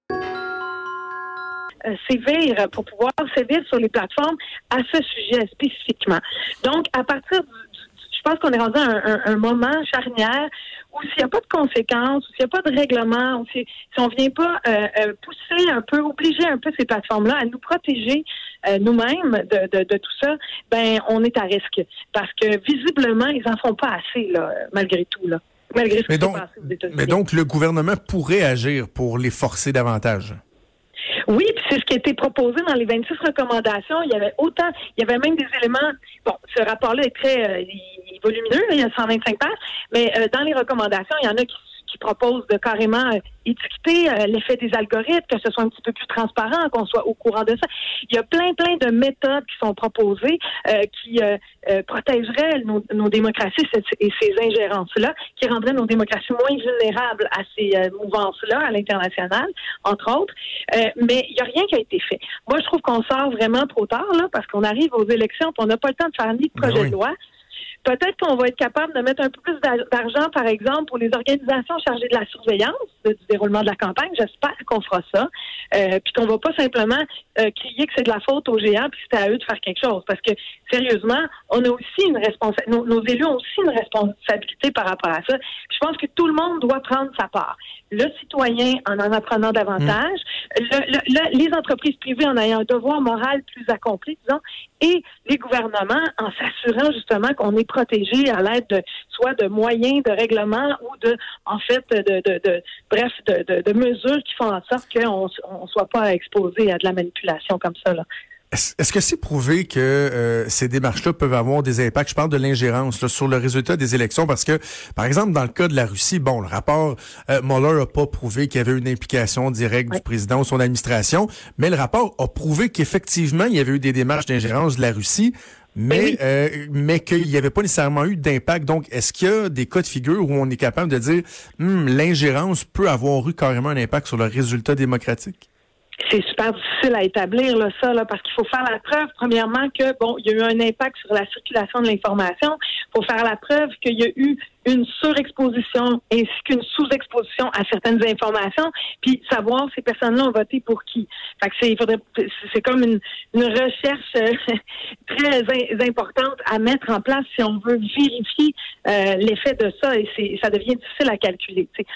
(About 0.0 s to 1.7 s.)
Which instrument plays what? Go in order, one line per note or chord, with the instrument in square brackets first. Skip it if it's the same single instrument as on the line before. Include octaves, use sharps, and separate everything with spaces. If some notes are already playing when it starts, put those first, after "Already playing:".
[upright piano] F#4 [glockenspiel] G#6
[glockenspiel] F6
C6
C6
G#6
F6